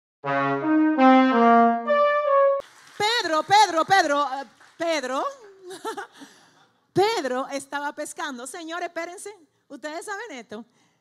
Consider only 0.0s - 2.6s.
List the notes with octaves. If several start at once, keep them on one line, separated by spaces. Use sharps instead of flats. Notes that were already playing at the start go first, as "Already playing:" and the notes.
C#3
D#4
C4
A#3
D5
C#5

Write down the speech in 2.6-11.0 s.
Pedro, Pedro, Pedro, eh, Pedro, Pedro estaba pescando. Señor, espérense. Ustedes saben esto.